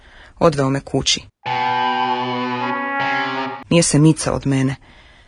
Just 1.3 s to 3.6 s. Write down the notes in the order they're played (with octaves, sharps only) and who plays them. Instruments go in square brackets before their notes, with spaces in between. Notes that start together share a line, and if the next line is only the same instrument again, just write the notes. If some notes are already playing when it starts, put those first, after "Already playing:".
[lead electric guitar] B2 [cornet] G5
[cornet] C#4
[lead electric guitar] C3